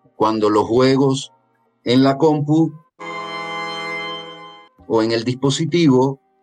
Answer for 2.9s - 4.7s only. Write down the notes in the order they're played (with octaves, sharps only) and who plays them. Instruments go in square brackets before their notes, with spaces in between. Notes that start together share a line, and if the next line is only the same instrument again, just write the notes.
[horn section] G#2 E3 C6